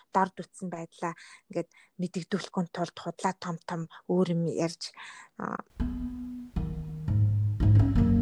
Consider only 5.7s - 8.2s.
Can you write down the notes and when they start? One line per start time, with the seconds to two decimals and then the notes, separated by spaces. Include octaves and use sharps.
5.80 B3
6.56 D#3
7.08 G#2
7.60 G#2 D#4
7.75 C#4 D4
7.95 F#2 A#3